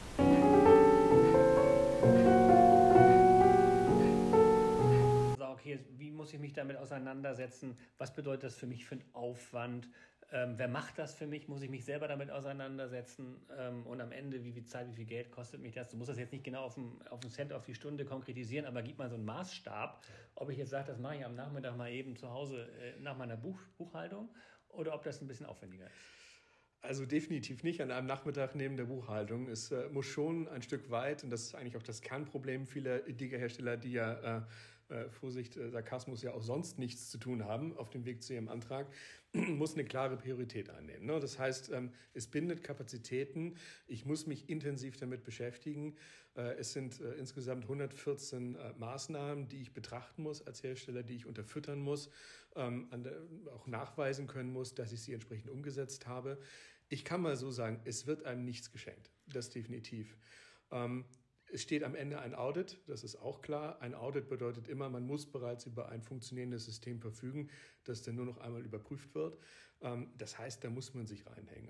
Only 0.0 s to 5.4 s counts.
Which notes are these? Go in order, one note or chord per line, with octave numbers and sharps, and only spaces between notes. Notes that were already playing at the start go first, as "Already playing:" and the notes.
D#3 F#3 B3 C#4
D4
G#4
G4
A4
C#3 E3 G3 B3 A4
C5
C#5
A#2 F#3 A#3 C5
F#4
F4
F#4
F4
A#2 F#3 B3 F#4
G4
D3 F#3 A#3 G#4
A4
B2 G3 B3 G#4
G#4